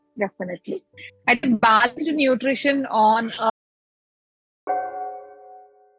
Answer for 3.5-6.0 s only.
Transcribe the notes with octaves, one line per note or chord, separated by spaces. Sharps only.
G#4 C5 C#5 F#5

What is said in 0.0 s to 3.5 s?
Definitely. Balanced nutrition on